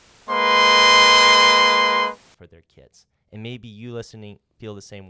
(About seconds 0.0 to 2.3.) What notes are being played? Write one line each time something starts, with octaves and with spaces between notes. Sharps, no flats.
G#3 A#3 B4 C6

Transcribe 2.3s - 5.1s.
for their kids. And maybe you listening feel the same